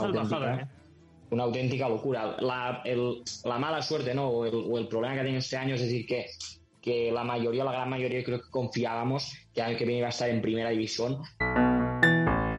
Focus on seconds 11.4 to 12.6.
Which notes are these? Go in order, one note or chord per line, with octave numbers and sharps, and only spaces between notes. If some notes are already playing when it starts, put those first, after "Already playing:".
Already playing: B1 B6
B2
B2
E3 A6
A1